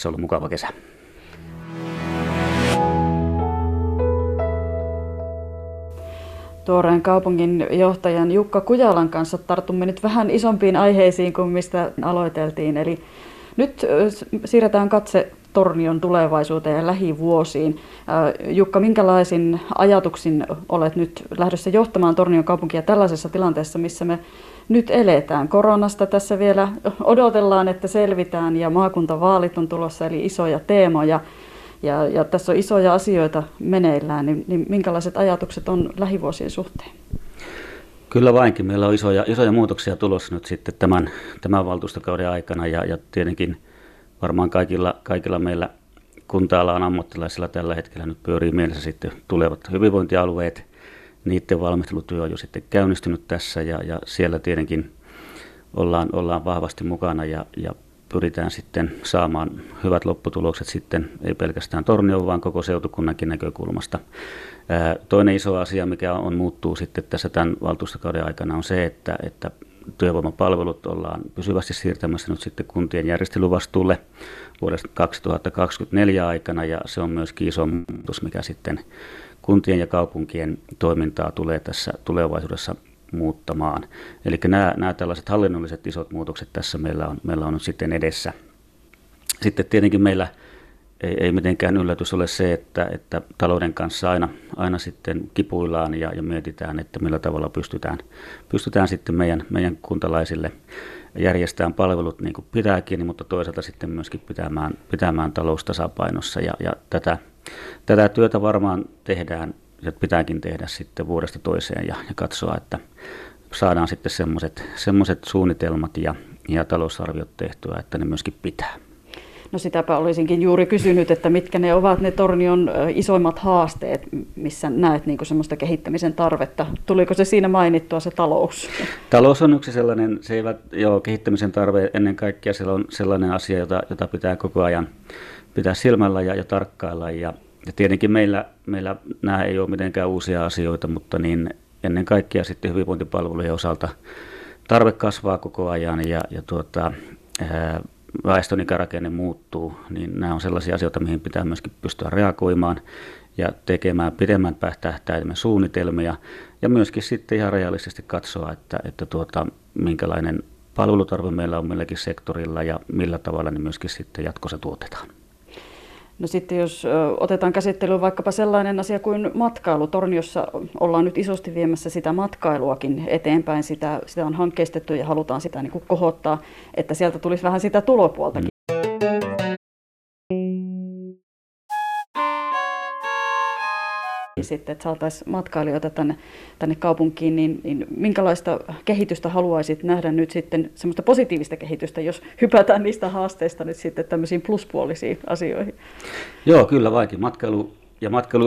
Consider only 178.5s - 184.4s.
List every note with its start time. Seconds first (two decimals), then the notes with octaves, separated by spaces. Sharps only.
178.69 E3
178.83 A3
179.01 G#3
179.21 G2
179.39 F#3
180.30 F#3
181.70 G#5
182.15 D4 A#5 C6
182.53 C#5 F#5
183.01 A#4 C#5 A5
183.59 D#5 G#5
184.03 F#5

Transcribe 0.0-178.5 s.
se oli mukava kesä. Tuoreen kaupungin johtajan Jukka Kujalan kanssa tartumme nyt vähän isompiin aiheisiin kuin mistä aloiteltiin. Eli nyt siirretään katse Tornion tulevaisuuteen ja lähivuosiin. Jukka, minkälaisin ajatuksin olet nyt lähdössä johtamaan Tornion kaupunkia tällaisessa tilanteessa, missä me nyt eletään? Koronasta tässä vielä odotellaan, että selvitään ja maakuntavaalit on tulossa, eli isoja teemoja. Ja, ja tässä on isoja asioita meneillään, niin, niin minkälaiset ajatukset on lähivuosien suhteen? Kyllä vainkin. Meillä on isoja, isoja muutoksia tulossa nyt sitten tämän, tämän valtuustokauden aikana ja, ja tietenkin varmaan kaikilla, kaikilla meillä kunta-alan ammattilaisilla tällä hetkellä nyt pyörii mielessä sitten tulevat hyvinvointialueet. Niiden valmistelutyö on jo sitten käynnistynyt tässä ja, ja siellä tietenkin ollaan, ollaan vahvasti mukana ja, ja pyritään sitten saamaan hyvät lopputulokset sitten, ei pelkästään Tornio, vaan koko seutukunnankin näkökulmasta. Toinen iso asia, mikä on muuttuu sitten tässä tämän valtuustokauden aikana, on se, että, että työvoimapalvelut ollaan pysyvästi siirtämässä nyt sitten kuntien järjestelyvastuulle vuodesta 2024 aikana, ja se on myöskin iso muutos, mikä sitten kuntien ja kaupunkien toimintaa tulee tässä tulevaisuudessa muuttamaan. Eli nämä, nämä tällaiset hallinnolliset isot muutokset tässä meillä on, meillä on nyt sitten edessä. Sitten tietenkin meillä ei, ei mitenkään yllätys ole se, että, että talouden kanssa aina, aina sitten kipuillaan ja, ja mietitään, että millä tavalla pystytään, pystytään sitten meidän, meidän kuntalaisille järjestämään palvelut niin kuin pitääkin, mutta toisaalta sitten myöskin pitämään, pitämään talous tasapainossa. Ja, ja tätä, tätä työtä varmaan tehdään ja pitääkin tehdä sitten vuodesta toiseen ja, ja katsoa, että saadaan sitten semmoiset suunnitelmat ja, ja talousarviot tehtyä, että ne myöskin pitää. No sitäpä olisinkin juuri kysynyt, että mitkä ne ovat ne Tornion isoimmat haasteet, missä näet niin kuin semmoista kehittämisen tarvetta. Tuliko se siinä mainittua se talous? Talous on yksi sellainen, se eivät, joo, kehittämisen tarve ennen kaikkea se on sellainen asia, jota, jota pitää koko ajan pitää silmällä ja, ja tarkkailla. Ja, ja tietenkin meillä, meillä nämä ei ole mitenkään uusia asioita, mutta niin ennen kaikkea sitten hyvinvointipalvelujen osalta tarve kasvaa koko ajan ja, ja tuota, ää, väestön ikärakenne muuttuu, niin nämä on sellaisia asioita, mihin pitää myöskin pystyä reagoimaan ja tekemään pidemmän tähtäimen suunnitelmia ja myöskin sitten ihan rajallisesti katsoa, että, että tuota, minkälainen palvelutarve meillä on milläkin sektorilla ja millä tavalla ne myöskin sitten jatkossa tuotetaan. No sitten jos otetaan käsittelyyn vaikkapa sellainen asia kuin matkailu. Torniossa ollaan nyt isosti viemässä sitä matkailuakin eteenpäin. Sitä, sitä on hankkeistettu ja halutaan sitä niin kuin kohottaa, että sieltä tulisi vähän sitä tulopuoltakin